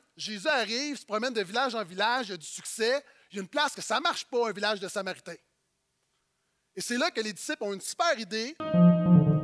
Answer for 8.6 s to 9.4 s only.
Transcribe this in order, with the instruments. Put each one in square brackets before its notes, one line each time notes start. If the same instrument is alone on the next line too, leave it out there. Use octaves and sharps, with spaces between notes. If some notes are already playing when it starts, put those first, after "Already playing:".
Already playing: [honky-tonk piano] D#4
[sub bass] F3
F3
D3
D3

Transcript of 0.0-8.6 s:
Jésus arrive, se promène de village en village, il y a du succès. Il y a une place que ça ne marche pas, un village de Samaritains. Et c'est là que les disciples ont une super idée.